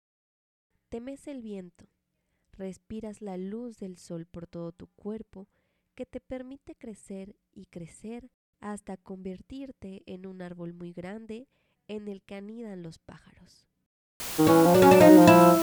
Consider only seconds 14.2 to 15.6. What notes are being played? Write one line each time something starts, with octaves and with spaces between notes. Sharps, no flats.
D#3
E3 C#4
F3
F#3 D4
C#4
D4
F3 D#4
F#3
F3
E4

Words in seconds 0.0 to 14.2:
Temes el viento, respiras la luz del sol por todo tu cuerpo que te permite crecer y crecer hasta convertirte en un árbol muy grande en el que anidan los pájaros.